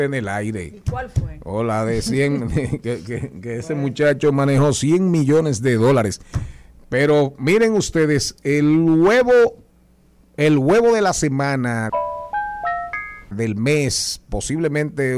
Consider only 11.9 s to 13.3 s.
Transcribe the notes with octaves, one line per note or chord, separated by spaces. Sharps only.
D5 E5 B5
G#5 G6
F5 E6 A#6
D#6 G#6 C7 C#7